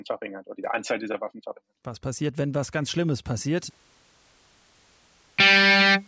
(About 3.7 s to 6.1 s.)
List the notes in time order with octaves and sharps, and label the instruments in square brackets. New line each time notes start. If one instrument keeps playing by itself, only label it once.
[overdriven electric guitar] G3